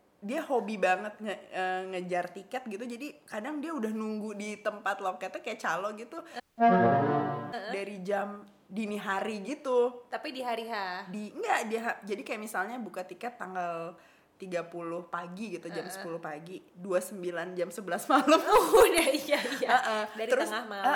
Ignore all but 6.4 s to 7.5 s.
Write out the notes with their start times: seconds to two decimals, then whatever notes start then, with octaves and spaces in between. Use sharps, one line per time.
6.60 A#3
6.70 F#3
6.79 A#2
6.88 C#3
6.98 D3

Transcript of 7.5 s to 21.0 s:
Dari jam dini hari gitu Tapi di hari H. di enggak dia jadi kayak misalnya buka tiket tanggal 30 pagi gitu jam 10 pagi 29 jam 11 malam Oh, udah iya iya. Heeh. Dari Terus, tengah malam.